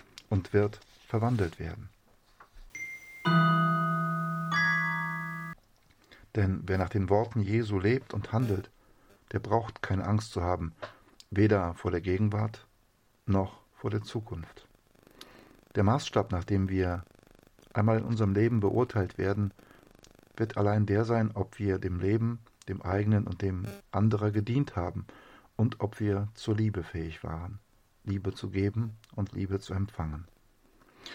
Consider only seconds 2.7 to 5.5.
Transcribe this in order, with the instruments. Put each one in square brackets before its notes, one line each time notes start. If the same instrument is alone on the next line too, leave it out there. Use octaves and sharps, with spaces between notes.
[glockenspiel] C7
[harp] E3 G3 F4 [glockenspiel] B5 D#6 F#6
[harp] A#5 C#6 F#6 [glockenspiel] D6 G#6 B6